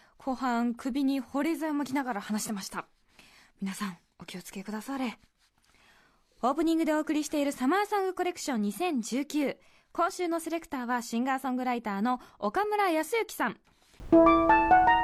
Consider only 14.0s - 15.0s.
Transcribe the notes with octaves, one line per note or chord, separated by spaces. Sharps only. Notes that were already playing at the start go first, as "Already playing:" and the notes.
E4
D6
A5
F#5
A#5